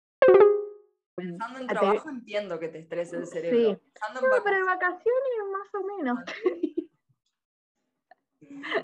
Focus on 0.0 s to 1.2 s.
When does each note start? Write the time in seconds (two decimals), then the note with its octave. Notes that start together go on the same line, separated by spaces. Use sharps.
0.22 C5
0.28 F#4
0.34 G4
0.40 G#4